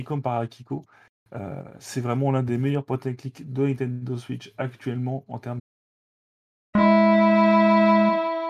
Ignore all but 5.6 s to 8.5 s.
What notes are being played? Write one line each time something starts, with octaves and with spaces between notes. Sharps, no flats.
G#3 E4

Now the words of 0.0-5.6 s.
comme par Akiko. Euh, c'est vraiment l'un des meilleurs point and click de Nintendo Switch actuellement en termes